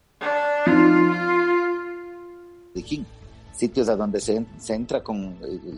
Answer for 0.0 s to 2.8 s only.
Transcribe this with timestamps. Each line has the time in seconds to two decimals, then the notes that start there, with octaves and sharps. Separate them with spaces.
0.21 D4
0.66 F3 C4 D#4 F4
1.11 F4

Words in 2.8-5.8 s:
DIJÍN, sitios a donde se, se entra con, eh,